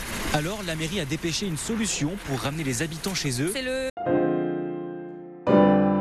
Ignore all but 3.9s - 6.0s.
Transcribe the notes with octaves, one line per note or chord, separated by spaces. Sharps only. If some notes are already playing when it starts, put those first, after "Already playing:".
F5
D3 F3 G#3 C4 C5 D#5
F2 D3 G3 C4 B4 D5